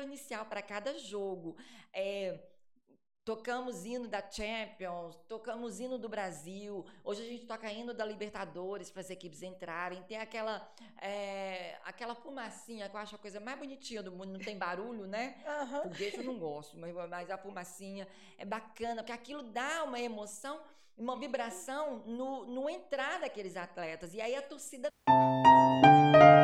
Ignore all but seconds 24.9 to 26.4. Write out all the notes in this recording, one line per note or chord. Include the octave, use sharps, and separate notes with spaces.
C3 A5
C3 A#5
D3 G5
D#5
D3 F5